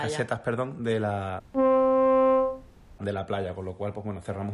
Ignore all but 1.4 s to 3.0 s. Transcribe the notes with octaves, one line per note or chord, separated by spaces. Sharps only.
C4